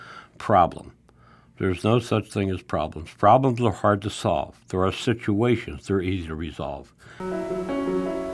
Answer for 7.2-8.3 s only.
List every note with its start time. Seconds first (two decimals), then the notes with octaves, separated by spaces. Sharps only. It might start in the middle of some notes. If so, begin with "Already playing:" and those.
Already playing: F#3
7.31 E4
7.50 F#3
7.69 C#4
7.87 F#3
8.06 E4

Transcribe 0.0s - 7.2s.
Problem. There's no such thing as problems. Problems are hard to solve. There are situations they're easy to resolve.